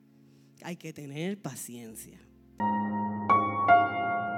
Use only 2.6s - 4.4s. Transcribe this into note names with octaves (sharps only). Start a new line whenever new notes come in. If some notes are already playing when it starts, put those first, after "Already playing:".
Already playing: G#2 A#5
C#6
F5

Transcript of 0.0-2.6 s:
Hay que tener paciencia.